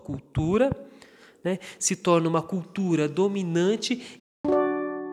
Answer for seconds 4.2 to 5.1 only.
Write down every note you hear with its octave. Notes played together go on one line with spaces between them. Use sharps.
D4 F#4 D5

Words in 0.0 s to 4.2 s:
cultura, né? se torna uma cultura dominante